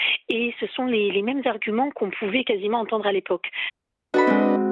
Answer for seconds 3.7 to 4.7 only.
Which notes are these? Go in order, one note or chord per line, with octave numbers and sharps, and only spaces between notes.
D4 F#4 A4 B4 D#5 B5
G#3 C4